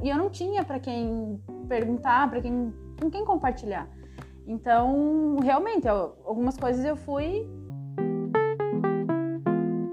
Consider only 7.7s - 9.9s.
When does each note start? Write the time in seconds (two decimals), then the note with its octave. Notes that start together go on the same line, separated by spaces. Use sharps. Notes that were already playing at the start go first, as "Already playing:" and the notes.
Already playing: C#3
7.98 E3 G#3 B3 G4
8.35 C#3 A4
8.60 G#4
8.72 E3 G#3 B3
8.84 G4
9.09 C#3 E4
9.46 E3 G#3 B3 F4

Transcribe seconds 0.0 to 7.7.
E eu não tinha para quem perguntar, para quem com quem compartilhar. Então, realmente, algumas coisas eu fui